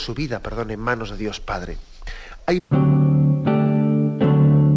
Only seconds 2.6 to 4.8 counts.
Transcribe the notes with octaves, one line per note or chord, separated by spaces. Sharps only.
D2 D3 F#3 C4 G4
D3 A3 D4 G4
D2 D3 F#3 A3 C4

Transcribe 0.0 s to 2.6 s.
su vida, perdón, en manos de Dios Padre. Hay